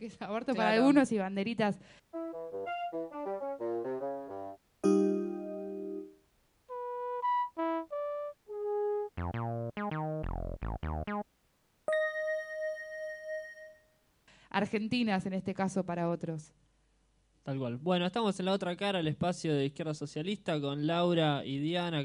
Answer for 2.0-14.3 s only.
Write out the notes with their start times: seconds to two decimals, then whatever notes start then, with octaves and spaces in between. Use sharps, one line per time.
2.13 E4
2.33 E3
2.52 G2
2.66 F5
2.93 E3
3.11 D4
3.25 G3
3.41 C#4
3.59 A#2
3.84 C3
4.00 C#3
4.28 G2
4.84 G3 D#4 F4 G4 D#5
6.70 B4
7.23 B5
7.58 E4
7.92 D5
8.49 G#4
9.17 F2
9.34 A#2
9.77 G#3
9.91 D#3
10.23 F1
10.62 A1
10.83 D#2
11.07 G#3
11.88 D#5 A#6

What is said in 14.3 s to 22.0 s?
argentinas en este caso para otros. Tal cual. Bueno, estamos en la otra cara, el espacio de Izquierda Socialista, con Laura y Diana,